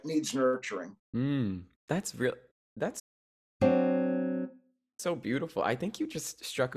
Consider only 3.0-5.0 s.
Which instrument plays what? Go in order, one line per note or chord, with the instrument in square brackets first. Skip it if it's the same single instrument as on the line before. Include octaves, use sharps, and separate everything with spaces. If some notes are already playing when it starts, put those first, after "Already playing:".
[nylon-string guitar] F#3 C4 D4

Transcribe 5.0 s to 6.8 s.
so beautiful. I think you just struck